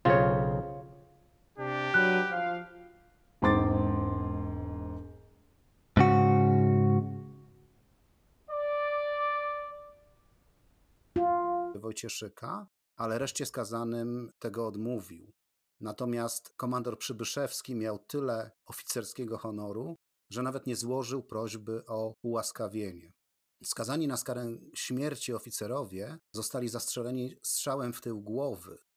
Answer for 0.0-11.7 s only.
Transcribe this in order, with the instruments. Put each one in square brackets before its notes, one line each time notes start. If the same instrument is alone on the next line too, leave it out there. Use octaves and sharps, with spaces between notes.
[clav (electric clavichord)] B1 C#3 C4 [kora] F4 C#5
[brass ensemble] C3 D4 [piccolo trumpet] G4
[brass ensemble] F#3 D4 B4 [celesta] F#6
[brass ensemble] F3 F5
[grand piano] E1 G#2 C4 C6 D6 A6
[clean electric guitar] G#2 C#3 F#4
[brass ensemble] D5
[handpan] F4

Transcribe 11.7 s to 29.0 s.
i Wojcieszyka, ale reszcie skazanym tego odmówił. Natomiast komandor Przybyszewski miał tyle oficerskiego honoru, że nawet nie złożył prośby o ułaskawienie. Skazani na skarę śmierci oficerowie zostali zastrzeleni strzałem w tył głowy